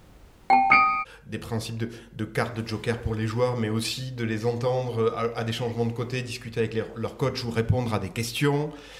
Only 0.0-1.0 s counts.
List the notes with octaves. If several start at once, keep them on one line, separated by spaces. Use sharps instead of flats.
G5 A5
D#6 C#7 D7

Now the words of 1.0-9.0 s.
des principes de, de, cartes de joker pour les joueurs, mais aussi de les entendre à, des changements de côté, discuter avec leur coach ou répondre à des questions.